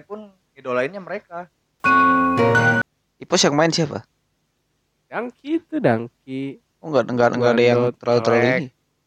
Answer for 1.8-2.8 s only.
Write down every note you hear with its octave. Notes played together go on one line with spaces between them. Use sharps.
F2 C4 C#6 F#6 D#7
A#2 C#3 A#4
D#3 G3 A#3 F#6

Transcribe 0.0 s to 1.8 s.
pun ngidolainnya mereka